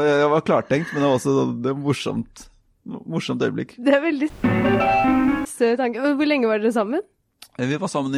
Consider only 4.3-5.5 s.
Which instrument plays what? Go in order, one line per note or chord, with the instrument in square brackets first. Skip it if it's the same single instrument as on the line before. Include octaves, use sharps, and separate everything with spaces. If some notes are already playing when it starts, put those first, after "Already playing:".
[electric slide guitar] A2 F#3 B3
G4 C#5 D5
E5 G5
C4 D#4
C#4